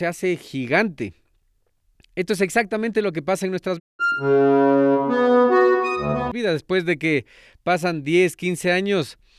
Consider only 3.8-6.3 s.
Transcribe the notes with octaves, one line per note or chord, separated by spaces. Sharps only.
F6
C#3
B3
F#4
D#6
D2
B3